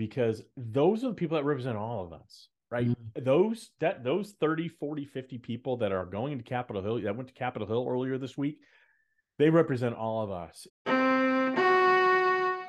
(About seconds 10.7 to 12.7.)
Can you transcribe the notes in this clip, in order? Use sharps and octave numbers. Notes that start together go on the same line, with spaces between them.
C4
F#4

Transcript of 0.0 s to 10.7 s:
because those are the people that represent all of us, right? Mm-hmm. Those that those 30, 40, 50 people that are going to Capitol Hill that went to Capitol Hill earlier this week, they represent all of us.